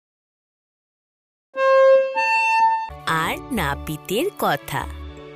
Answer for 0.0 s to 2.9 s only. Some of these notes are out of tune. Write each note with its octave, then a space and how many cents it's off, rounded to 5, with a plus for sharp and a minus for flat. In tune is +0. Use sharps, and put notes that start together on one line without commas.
C5 +35
A5 +30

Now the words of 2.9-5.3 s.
আর নাপিতের কথা।